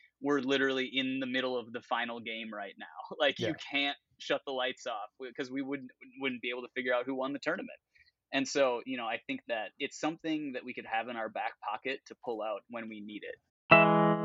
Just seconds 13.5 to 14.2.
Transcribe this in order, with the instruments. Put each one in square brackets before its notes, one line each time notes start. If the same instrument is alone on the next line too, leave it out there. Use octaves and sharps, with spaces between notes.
[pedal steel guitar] E3 G#3 E5